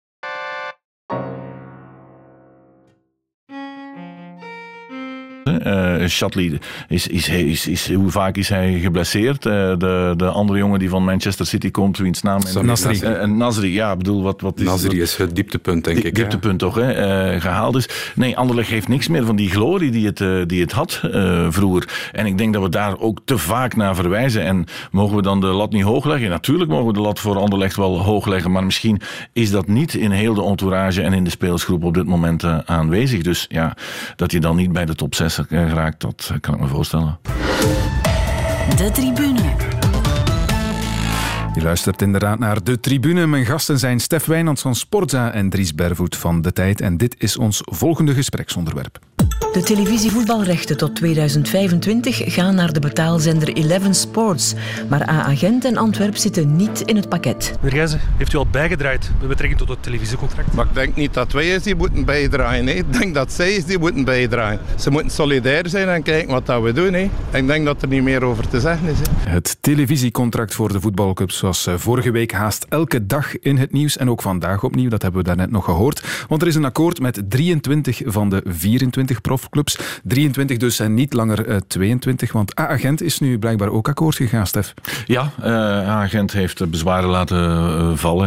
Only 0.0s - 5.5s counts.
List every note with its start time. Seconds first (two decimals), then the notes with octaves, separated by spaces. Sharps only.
0.23 C5 D5 F#5 A5
1.10 C2 F#2 C#5 A#5 C#6
3.51 C#4
3.93 F3
4.38 A#4
4.90 C4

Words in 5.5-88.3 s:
Uh, Shatley is, is, is, is, hoe vaak is hij geblesseerd? de, de andere jongen die van Manchester City komt, wiens naam... Nasri. Nasri, ja, bedoel, wat, wat is Nasri is het dieptepunt, denk ik. Dieptepunt toch, hè? gehaald is. Nee, Anderlecht heeft niks meer van die glorie die het, die het had vroeger. En ik denk dat we daar ook te vaak naar verwijzen. En mogen we dan de lat niet hoog leggen? Natuurlijk mogen we de lat voor Anderlecht wel hoog leggen, maar misschien is dat niet in heel de entourage en in de speelsgroep op dit moment uh, aanwezig. Dus ja, dat je dan niet bij de top 6 raakt, dat kan ik me voorstellen. De tribune. Je luistert inderdaad naar De Tribune. Mijn gasten zijn Stef Wijnands van Sportza en Dries Bervoet van De Tijd. En dit is ons volgende gespreksonderwerp. De televisievoetbalrechten tot 2025 gaan naar de betaalzender Eleven Sports. Maar A-agent en Antwerp zitten niet in het pakket. Meneer heeft u al bijgedraaid met betrekking tot het televisiecontract? Maar ik denk niet dat wij eens die moeten bijdragen. Nee. Ik denk dat zij eens die moeten bijdragen. Ze moeten solidair zijn en kijken wat dat we doen. Ik denk dat er niet meer over te zeggen is. Het televisiecontract voor de voetbalclubs was eh, vorige week haast elke dag in het nieuws. En ook vandaag opnieuw, dat hebben we daarnet nog gehoord. Want er is een akkoord met 23 van de 24 profclubs. 23 dus en niet langer uh, 22. Want A-agent is nu blijkbaar ook akkoord gegaan, Stef. Ja, uh, A-agent heeft bezwaren laten vallen.